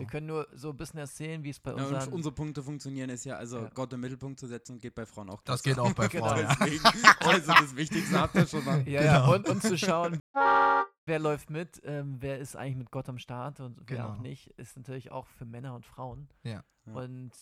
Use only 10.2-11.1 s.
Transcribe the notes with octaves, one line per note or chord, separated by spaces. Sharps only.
C#4 G4 A#4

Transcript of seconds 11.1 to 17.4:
wer läuft mit, ähm, wer ist eigentlich mit Gott am Start und wer Genau. auch nicht, ist natürlich auch für Männer und Frauen. Ja. Ja. Und